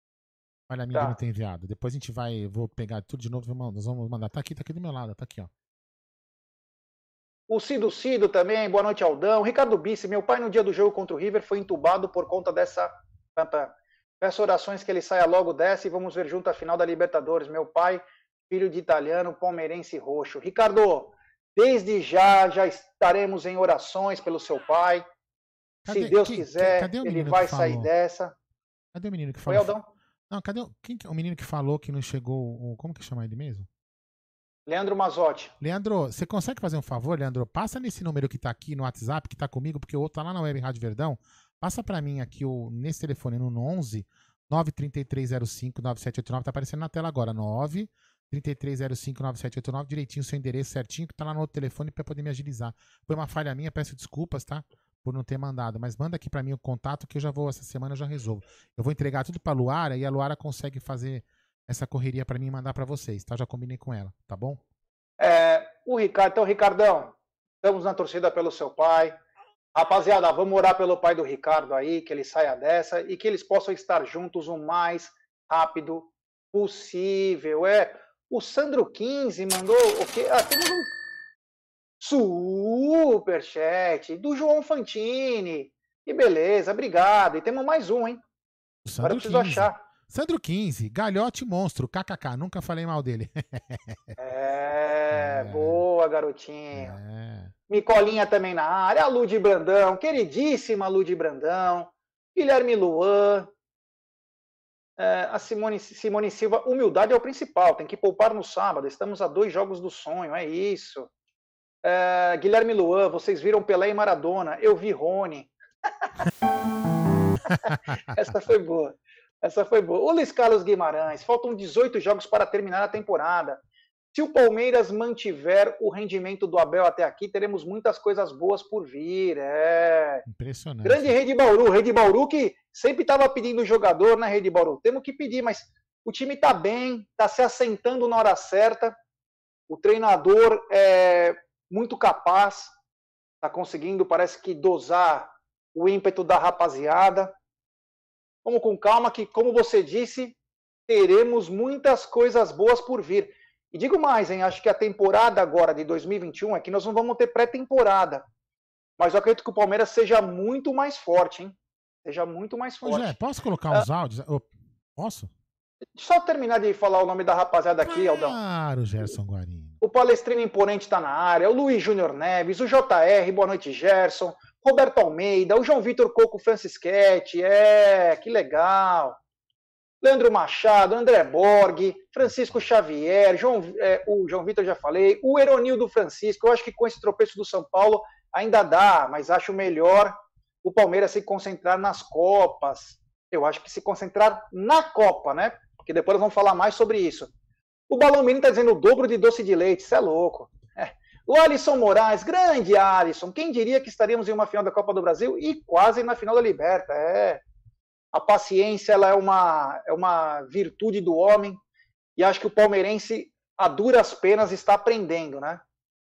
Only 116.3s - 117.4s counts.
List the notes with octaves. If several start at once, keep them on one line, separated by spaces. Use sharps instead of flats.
A3 G5
A3
E3
G2